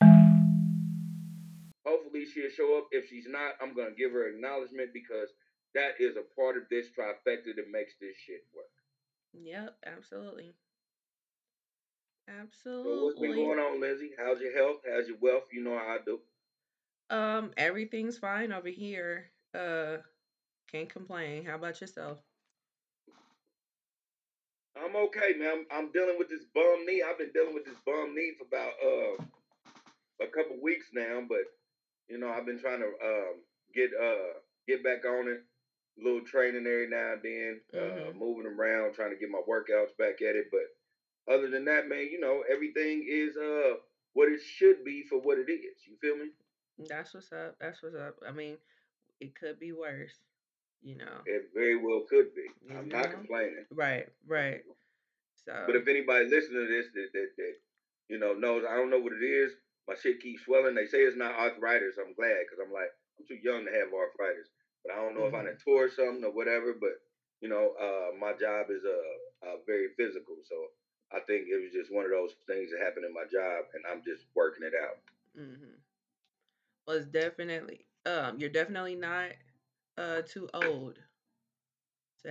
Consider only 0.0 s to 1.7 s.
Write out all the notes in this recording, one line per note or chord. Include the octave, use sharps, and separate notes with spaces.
E3 G#3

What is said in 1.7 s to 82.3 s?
Hopefully she'll show up. If she's not, I'm gonna give her acknowledgement because that is a part of this trifecta that makes this shit work. Yep, absolutely. So what's been going on, Lindsay? How's your health? How's your wealth? You know how I do. Um, everything's fine over here. Uh, can't complain. How about yourself? I'm okay, man. I'm, I'm dealing with this bum knee. I've been dealing with this bum knee for about uh a couple weeks now, but you know I've been trying to um get uh get back on it. A little training every now and then, uh, Mhm. moving around, trying to get my workouts back at it. But other than that, man, you know everything is uh what it should be for what it is. You feel me? That's what's up. That's what's up. I mean, it could be worse, you know. It very well could be. You I'm not complaining. Right, right. But if anybody listening to this that, that, that you know knows, I don't know what it is. My shit keeps swelling. They say it's not arthritis. I'm glad because I'm like I'm too young to have arthritis. But I don't know if I done tore something or whatever. But you know, uh, my job is uh, uh very physical, so I think it was just one of those things that happened in my job, and I'm just working it out. mhm. It's definitely um, you're definitely not uh too old to